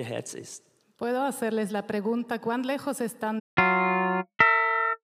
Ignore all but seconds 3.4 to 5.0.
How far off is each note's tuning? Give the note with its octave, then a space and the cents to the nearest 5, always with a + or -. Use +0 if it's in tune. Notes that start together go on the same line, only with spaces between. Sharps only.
F#3 +0 F4 +0
A#4 -45 E5 +0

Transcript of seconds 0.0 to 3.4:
Herz ist. Puedo hacerles la pregunta, ¿cuán lejos están